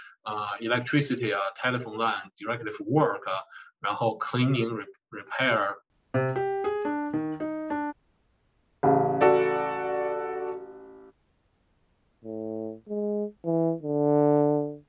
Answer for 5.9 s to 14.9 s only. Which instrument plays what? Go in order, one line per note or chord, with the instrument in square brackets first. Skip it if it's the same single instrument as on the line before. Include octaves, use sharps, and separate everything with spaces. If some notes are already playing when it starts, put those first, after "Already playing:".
[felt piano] C3
G4
G#4
D4
D#3
D#4
D4
[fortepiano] A1 C#3
[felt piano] F#4 A4 D5
[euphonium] A2
G#3
E3
D3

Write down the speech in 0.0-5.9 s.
啊，electricity 啊，telephone line directly for work 啊，然后 cleaning repair